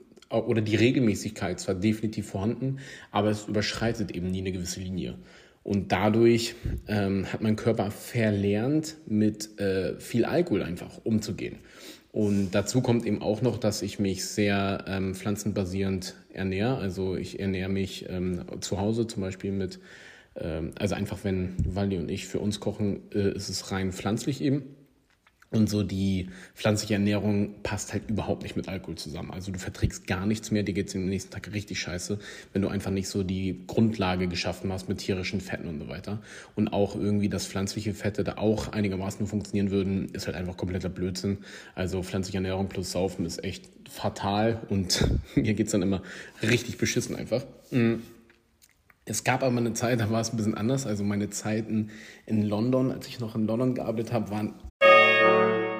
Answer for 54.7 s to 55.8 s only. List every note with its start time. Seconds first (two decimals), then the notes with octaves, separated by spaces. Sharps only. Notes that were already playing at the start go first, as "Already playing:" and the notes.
54.81 A2 F#3 C#5 D#5
55.19 A2 F#3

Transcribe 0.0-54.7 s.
oder die Regelmäßigkeit zwar definitiv vorhanden, aber es überschreitet eben nie eine gewisse Linie. Und dadurch ähm, hat mein Körper verlernt, mit äh, viel Alkohol einfach umzugehen. Und dazu kommt eben auch noch, dass ich mich sehr ähm, pflanzenbasierend ernähre. Also ich ernähre mich ähm, zu Hause zum Beispiel mit, ähm, also einfach wenn Wally und ich für uns kochen, äh, ist es rein pflanzlich eben. Und so die pflanzliche Ernährung passt halt überhaupt nicht mit Alkohol zusammen. Also du verträgst gar nichts mehr, dir geht's am nächsten Tag richtig scheiße, wenn du einfach nicht so die Grundlage geschaffen hast mit tierischen Fetten und so weiter. Und auch irgendwie, dass pflanzliche Fette da auch einigermaßen funktionieren würden, ist halt einfach kompletter Blödsinn. Also pflanzliche Ernährung plus Saufen ist echt fatal und mir geht's dann immer richtig beschissen einfach. Mhm. Es gab aber eine Zeit, da war es ein bisschen anders. Also meine Zeiten in London, als ich noch in London gearbeitet habe, waren